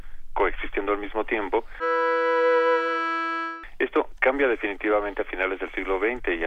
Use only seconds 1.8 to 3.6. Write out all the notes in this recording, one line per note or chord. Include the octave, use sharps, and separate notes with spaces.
E4 B4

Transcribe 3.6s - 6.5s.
Esto cambia definitivamente a finales del siglo XX